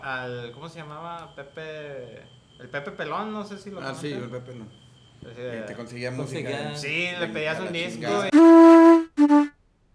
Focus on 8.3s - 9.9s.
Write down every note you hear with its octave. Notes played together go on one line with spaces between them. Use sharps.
D4
E4
D4
D4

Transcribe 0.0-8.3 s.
Al, ¿Cómo se llamaba? Pepe. El Pepe Pelón, no sé si lo Ah, sí, el Pepe no. Así Y de- te conseguía Conseguía- música. Sí, le pedías un disco y.